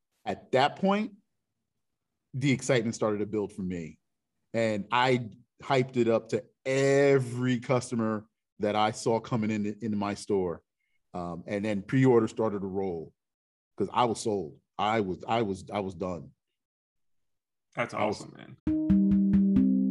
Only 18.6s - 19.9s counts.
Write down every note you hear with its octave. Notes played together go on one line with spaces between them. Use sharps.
D#4
G3
G3
G3
C4